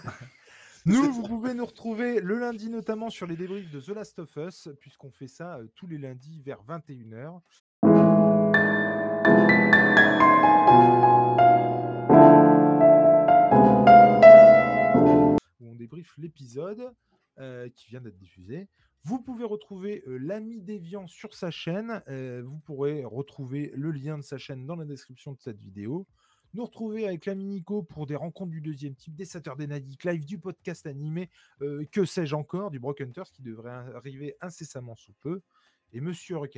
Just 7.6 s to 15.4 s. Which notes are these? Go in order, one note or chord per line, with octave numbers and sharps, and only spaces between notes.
A2 E3 G#3
A6
C3 F3 G#3 B3 E4 A6
B6
A6
G#6
C6
G#5
B2 B3 F4 G#5
G#5
F5
D3 F3 A3 E4
E5
E5
F5
D2 C3 G#3 B3 G#5
F5
E5
D2 C3 F3 A3 D4